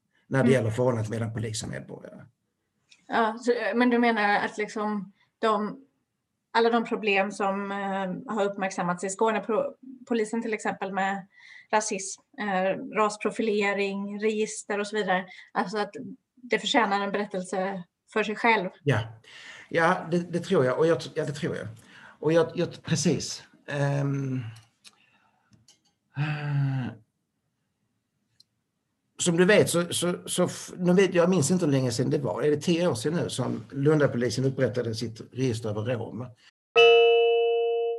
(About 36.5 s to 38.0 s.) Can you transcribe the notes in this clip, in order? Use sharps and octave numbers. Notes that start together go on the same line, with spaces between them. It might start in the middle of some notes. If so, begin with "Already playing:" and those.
A#4 F5 E7 F#7